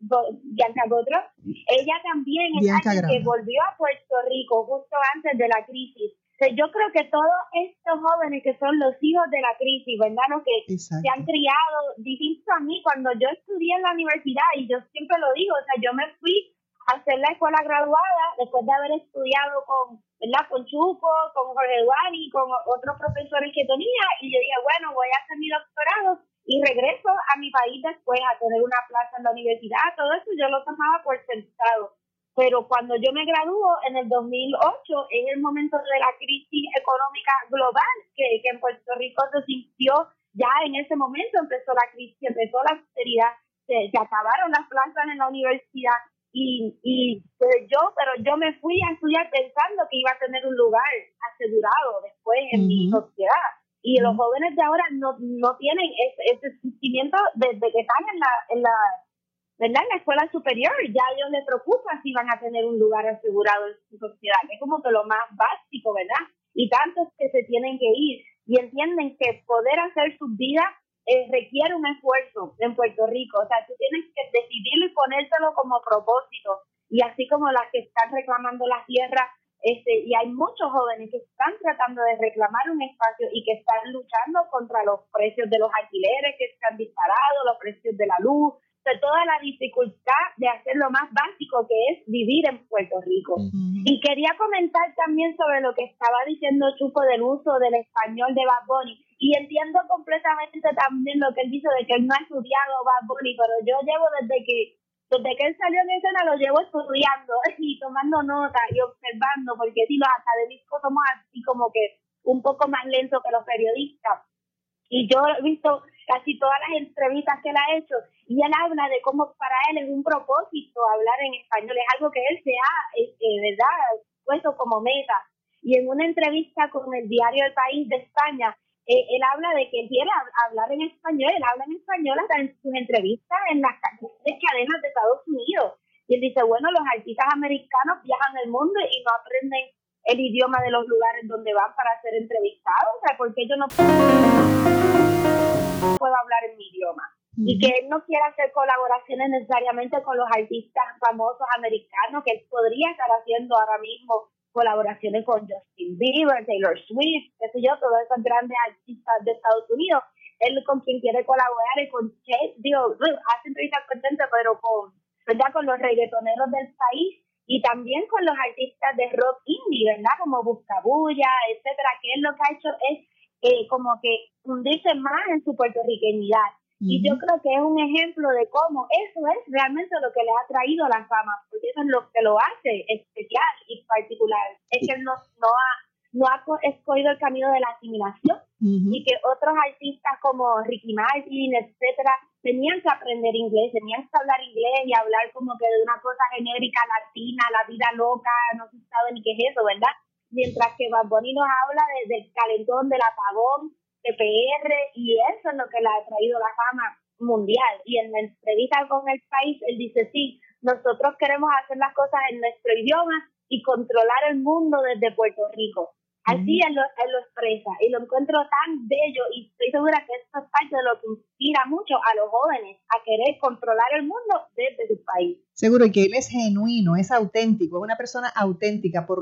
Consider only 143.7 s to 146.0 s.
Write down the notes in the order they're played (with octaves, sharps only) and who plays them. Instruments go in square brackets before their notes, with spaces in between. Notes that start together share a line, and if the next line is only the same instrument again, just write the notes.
[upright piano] F#2 C#3 F4
D#4
C#4
C4
A#3
G#2 D#3 C4
F4
F#4
G#2 D#3 F4
D#4
D#4
F#2 C#3
F#3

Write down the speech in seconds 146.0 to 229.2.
puedo hablar en mi idioma? Y que él no quiere hacer colaboraciones necesariamente con los artistas famosos americanos que él podría estar haciendo ahora mismo colaboraciones con Justin Bieber, Taylor Swift, qué sé yo, todos esos grandes artistas de Estados Unidos. Él con quien quiere colaborar y con Chase, digo, hace entrevistas con gente, pero con, ¿verdad? con los reggaetoneros del país y también con los artistas de rock indie, ¿verdad? Como Buscabulla, etcétera, que él lo que ha hecho es eh, como que hundirse más en su puertorriqueñidad. Y yo creo que es un ejemplo de cómo eso es realmente lo que le ha traído la fama, porque eso es lo que lo hace especial y particular. Es que él no, no ha, no ha escogido el camino de la asimilación y que otros artistas como Ricky Martin, etcétera, tenían que aprender inglés, tenían que hablar inglés y hablar como que de una cosa genérica latina, la vida loca, no se sabe ni qué es eso, ¿verdad? Mientras que Bad Bunny nos habla del calentón, del apagón, PR y eso es lo que le ha traído la fama mundial. Y en la entrevista con el país, él dice, sí, nosotros queremos hacer las cosas en nuestro idioma y controlar el mundo desde Puerto Rico. Así él, lo, él lo expresa y lo encuentro tan bello y estoy segura que esto es parte de lo que inspira mucho a los jóvenes a querer controlar el mundo desde su país. Seguro que él es genuino, es auténtico, es una persona auténtica, por